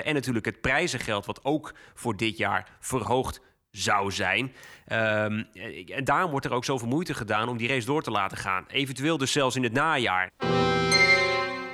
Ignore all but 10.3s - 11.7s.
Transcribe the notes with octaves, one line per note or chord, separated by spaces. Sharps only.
E2 A#2 C4 G4 B4
F#3 C7